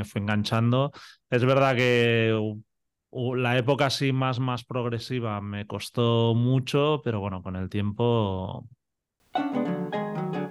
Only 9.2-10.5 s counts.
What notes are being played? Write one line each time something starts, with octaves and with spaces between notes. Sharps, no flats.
C#4 D4 E5 F#5
C3 G#3 B3 D4
D3 F3 F#3
D#3 G3 G#3 G#4 D#5 G#5
D#3 F#3
D3 F#3 G#4